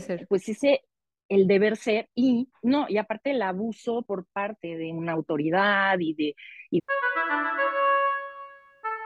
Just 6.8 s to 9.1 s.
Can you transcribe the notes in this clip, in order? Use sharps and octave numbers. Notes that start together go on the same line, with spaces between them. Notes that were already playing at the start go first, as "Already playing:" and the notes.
C#5
B4
E4
D4
E4
C#5
C#5
A4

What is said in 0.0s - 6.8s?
ser. Pues ese, el deber ser y no, y aparte el abuso por parte de una autoridad y de, y